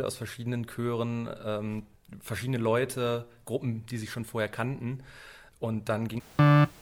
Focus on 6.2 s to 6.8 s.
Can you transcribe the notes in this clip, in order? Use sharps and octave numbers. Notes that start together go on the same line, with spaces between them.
D3